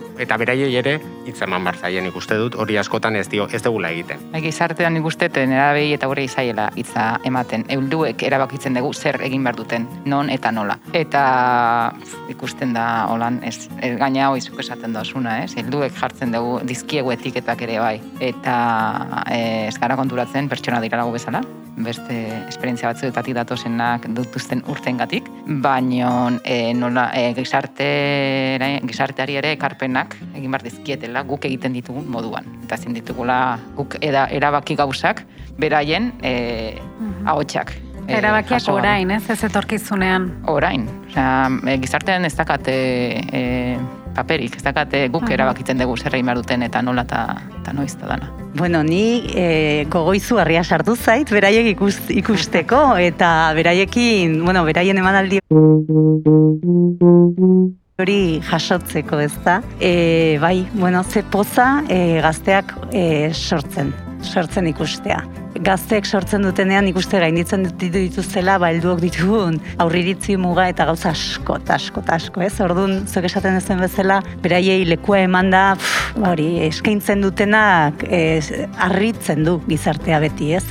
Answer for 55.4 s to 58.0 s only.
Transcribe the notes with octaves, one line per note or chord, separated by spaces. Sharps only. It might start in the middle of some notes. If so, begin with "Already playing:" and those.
D#3
D#3
D#3
F3
F3
F#3